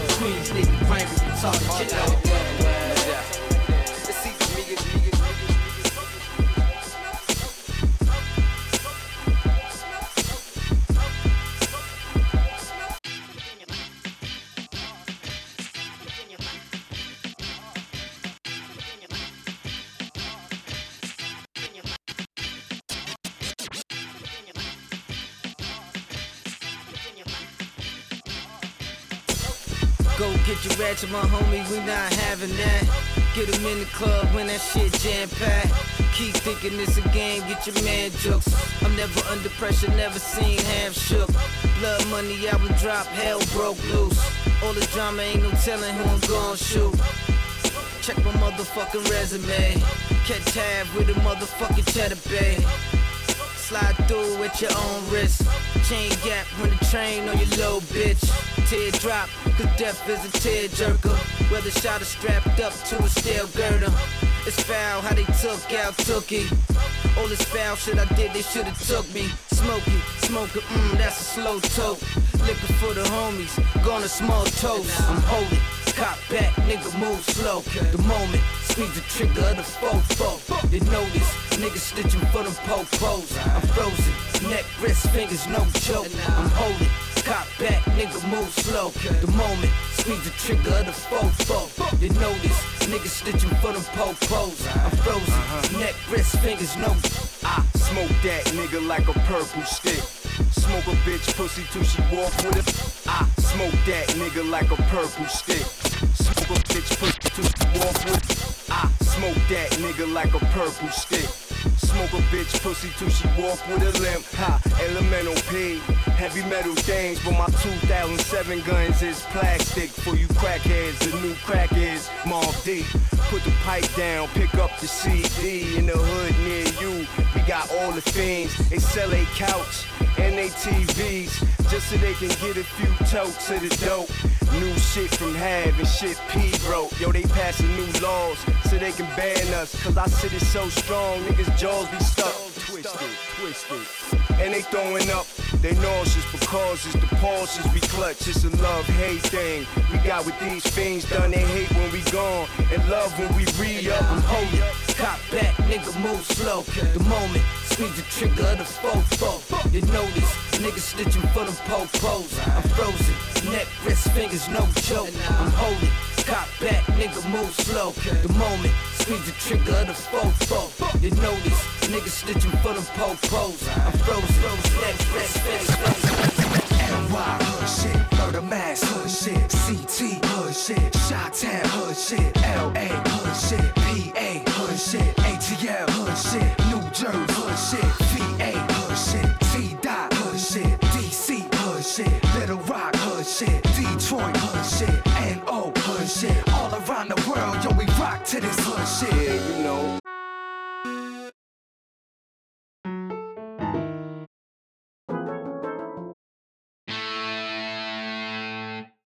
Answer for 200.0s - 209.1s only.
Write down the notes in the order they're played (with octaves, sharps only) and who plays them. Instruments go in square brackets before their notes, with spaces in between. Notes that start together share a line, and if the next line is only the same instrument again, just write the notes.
[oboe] F#4
[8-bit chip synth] B3
[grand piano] F#3
A4
A3
E2 G#2 A5
D#3 E4
[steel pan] E3 F3 A#3 C4 G#4 B4
A4 C#5
C#4
D#4 A4 C5
E4
F3
[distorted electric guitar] A2 A3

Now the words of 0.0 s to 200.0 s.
Queens nigga, grimy, retarded, you know. Ratchet, my homie, we not having that. Get him in the club when that shit jam packed. Keep thinking it's a game, get your man jokes. I'm never under pressure, never seen half shook. Blood money album drop, hell broke loose. All the drama ain't no telling who I'm gon' shoot. Check my motherfucking resume. Catch tab with a motherfucking cheddar bay. Slide through at your own risk. Chain gap when the train on your low bitch. Teardrop, cause death is a tear jerker. Whether shot is strapped up to a steel girder. It's foul how they took out Tookie. All this foul shit I did, they should've took me. Smoky, smoking, mmm, that's a slow toke. Liquor for the homies, gonna small toast. I'm holding, cop back, nigga move slow. The moment, squeeze the trigger of the fofo. You notice, niggas stitching for them po-pos. I'm frozen, neck, wrist, fingers, no joke. I'm holding, Cop back, nigga, move slow. The moment, squeeze the trigger of the fofo. You notice, niggas stitching for them po-pos. I'm frozen, uh-huh. neck, wrist, fingers, no. I smoke that nigga like a purple stick. Smoke a bitch pussy till she walk with it. I smoke that nigga like a purple stick. Smoke a bitch pussy till she walk with it. I smoke that nigga like a purple stick. Smoke a bitch pussy till she walk with a limp. Ha, elemental P. Heavy metal things, but my 2007 guns is plastic. For you crackheads, the new crack is Mob D. Put the pipe down, pick up the CD in the hood near you. Got all the things. They sell a couch and they TVs just so they can get a few totes of the dope. New shit from Hav and shit P wrote. Yo, they passing new laws so they can ban us. Cause our city's so strong, niggas' jaws be stuck. Twisted, twisted. And they throwing up, they nauseous because it's the pulses we clutch. It's a love hate thing. We got with these fiends done. They hate when we gone and love when we re up. I'm holy. Cop back, nigga, move slow. The moment, squeeze the trigger of the fofo. You notice, niggas stitching for them po-pos. I'm frozen, neck, wrist, fingers, no joke. I'm holy. Cop back, nigga, move slow. The moment, squeeze the trigger of the fofo. You notice, niggas stitching for them po-pos. I'm frozen, neck, wrist, fingers, no joke. NY hood shit, murder mass hood shit, CT hood shit, Shot-Town hood shit, LA hood shit, PA hood shit, ATL hood shit, New Jersey hood shit, VA hood shit, T-Dot hood shit, DC hood shit, Little Rock hood shit, Detroit hood shit, NO hood shit, all around the world, yo, we rock to this hood shit. Yeah, you know,